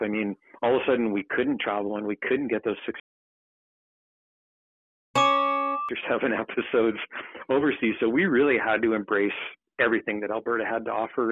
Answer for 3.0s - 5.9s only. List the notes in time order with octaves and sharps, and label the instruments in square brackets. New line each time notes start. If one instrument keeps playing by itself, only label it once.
[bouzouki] C#4 [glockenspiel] D6 E7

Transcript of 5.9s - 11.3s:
or seven episodes overseas, so we really had to embrace everything that Alberta had to offer.